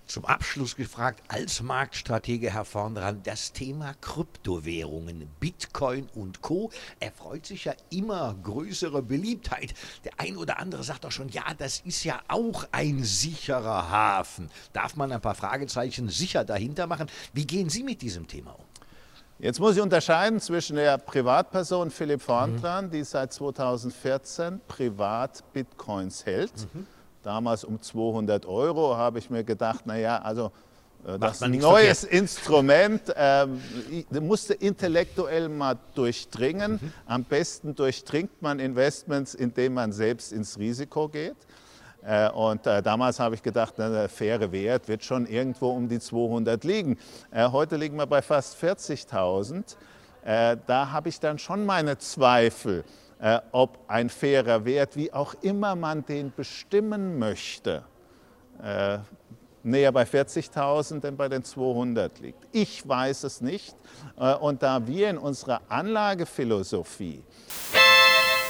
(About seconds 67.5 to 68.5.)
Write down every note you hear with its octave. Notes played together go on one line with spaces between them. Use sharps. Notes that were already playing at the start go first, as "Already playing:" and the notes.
C5 E5 A5 C6 E6